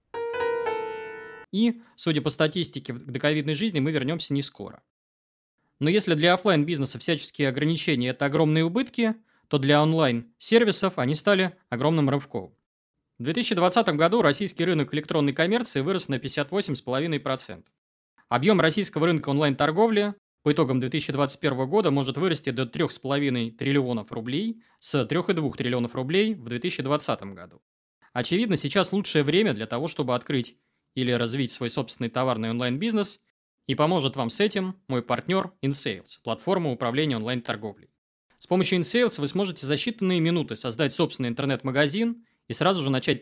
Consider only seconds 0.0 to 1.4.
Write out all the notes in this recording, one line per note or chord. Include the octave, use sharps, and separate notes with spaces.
A#4
B4
A#4
A4